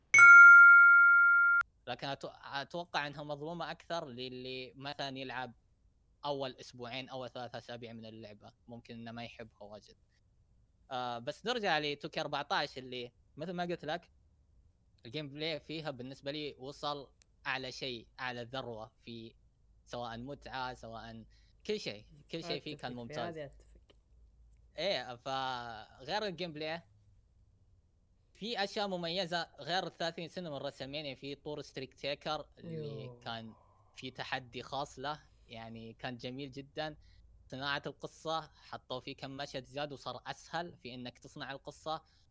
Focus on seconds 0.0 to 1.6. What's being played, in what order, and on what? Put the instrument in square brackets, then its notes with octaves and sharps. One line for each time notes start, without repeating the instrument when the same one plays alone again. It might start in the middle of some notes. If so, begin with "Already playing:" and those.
[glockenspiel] F6 C#7